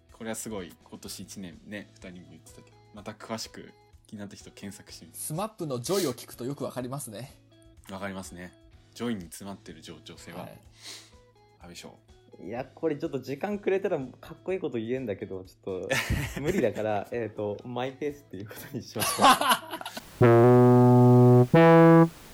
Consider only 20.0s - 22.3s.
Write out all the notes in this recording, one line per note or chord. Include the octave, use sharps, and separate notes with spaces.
B2
A#2
B2
E3